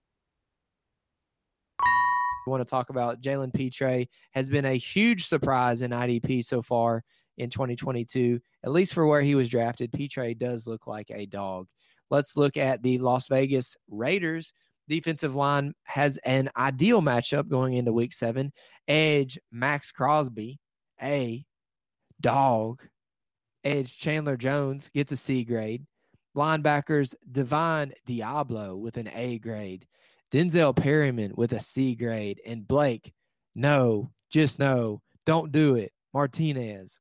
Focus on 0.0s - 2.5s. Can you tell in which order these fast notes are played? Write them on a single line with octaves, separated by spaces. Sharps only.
C#6 B5 A#6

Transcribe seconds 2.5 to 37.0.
want to talk about. Jalen Pitre has been a huge surprise in IDP so far in 2022, at least for where he was drafted. Pitre does look like a dog. Let's look at the Las Vegas Raiders. Defensive line has an ideal matchup going into week seven. Edge Maxx Crosby, a dog. Edge Chandler Jones gets a C grade. Linebackers Divine Deablo with an A grade. Denzel Perryman with a C grade. And Blake, no, just no, don't do it. Martinez